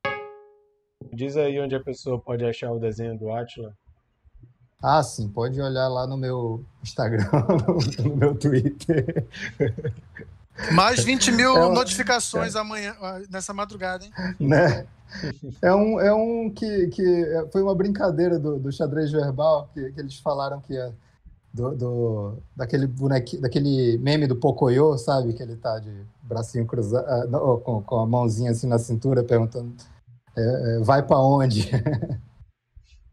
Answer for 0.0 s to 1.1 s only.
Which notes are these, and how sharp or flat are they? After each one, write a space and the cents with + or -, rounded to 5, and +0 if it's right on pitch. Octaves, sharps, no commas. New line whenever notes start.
G#4 +0 C#5 +0